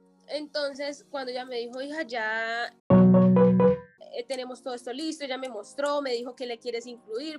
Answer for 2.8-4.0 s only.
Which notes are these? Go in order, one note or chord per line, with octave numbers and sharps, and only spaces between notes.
E2 B2 F#3 C#5
C#5
B4
B4